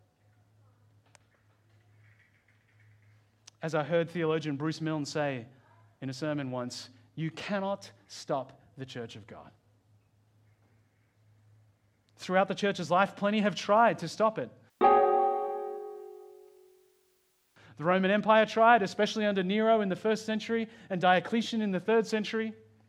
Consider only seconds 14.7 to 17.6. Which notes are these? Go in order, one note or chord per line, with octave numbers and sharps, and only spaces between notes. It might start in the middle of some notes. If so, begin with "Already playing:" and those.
F#4 G#4 C#5 G5